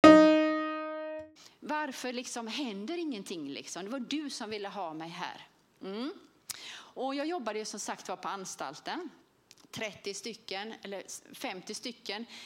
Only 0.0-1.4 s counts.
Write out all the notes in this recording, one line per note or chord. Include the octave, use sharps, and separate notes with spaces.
D#4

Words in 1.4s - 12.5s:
varför liksom händer ingenting liksom? Det var du som ville ha mig här. Mm. Och jag jobbade ju som sagt var på anstalten. 30 stycken, eller 50 stycken